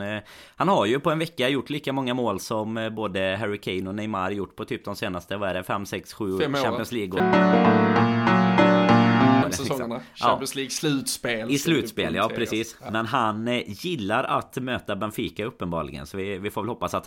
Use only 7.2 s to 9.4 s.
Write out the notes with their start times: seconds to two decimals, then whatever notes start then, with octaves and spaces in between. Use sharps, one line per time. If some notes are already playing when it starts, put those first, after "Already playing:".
Already playing: A2 F#3 F#4
7.33 F#3 D4
7.53 A#3
7.65 A2
7.96 A#2
8.27 F#3
8.58 F#3 D4
8.89 A#2
9.20 C3